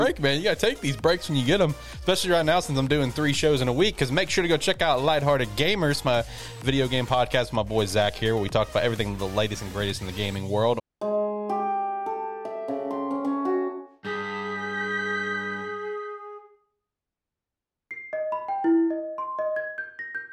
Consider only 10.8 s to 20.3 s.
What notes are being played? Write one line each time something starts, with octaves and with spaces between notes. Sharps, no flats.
G#3
G4
A4
E5
C#3
C6
C#4
C#4
F#4
G2 G#4 G6 B6
C7
D#5
B5
G5
E4
D#5
C6
D#5
G#6
G6
A#6
G6